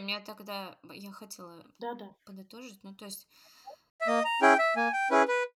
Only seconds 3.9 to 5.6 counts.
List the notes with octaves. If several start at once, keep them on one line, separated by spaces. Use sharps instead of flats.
E5
A#3 D#5
A#5
C#4 E4 G#4 G5
E5
A#3 G#5
G5
C#4 E4 G#4 B4
B4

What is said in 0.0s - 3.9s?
у меня тогда... Я хотела да, да. подытожить. Ну, то есть